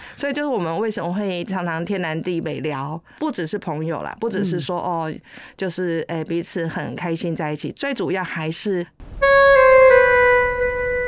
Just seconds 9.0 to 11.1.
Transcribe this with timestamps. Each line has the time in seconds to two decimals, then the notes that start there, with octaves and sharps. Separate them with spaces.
9.22 C#5
9.56 C5
9.91 B4
10.60 B4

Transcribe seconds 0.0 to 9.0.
所以就是我们为什么会常常天南地北聊，不只是朋友啦，不只是说哦，就是诶彼此很开心在一起，最主要还是。